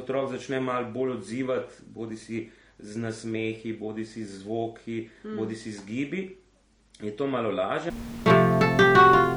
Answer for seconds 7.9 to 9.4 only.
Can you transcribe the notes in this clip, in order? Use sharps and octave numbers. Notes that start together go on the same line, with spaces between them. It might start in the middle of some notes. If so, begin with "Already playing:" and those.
Already playing: A#3
C3 F3 A3
A4
G4
F#4
F4